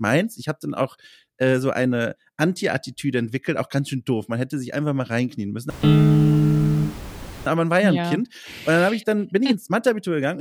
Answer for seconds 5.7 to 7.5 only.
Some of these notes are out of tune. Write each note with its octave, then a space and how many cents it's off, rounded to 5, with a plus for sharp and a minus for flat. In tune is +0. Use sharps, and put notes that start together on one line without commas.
D#3 -40 A3 -40